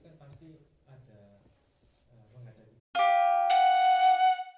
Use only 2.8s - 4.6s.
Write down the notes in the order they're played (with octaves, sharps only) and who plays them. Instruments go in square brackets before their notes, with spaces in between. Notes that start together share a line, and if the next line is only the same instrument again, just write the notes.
[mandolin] F4 G4
[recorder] F#5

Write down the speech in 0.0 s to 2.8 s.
kan pasti ada eh, menghadapi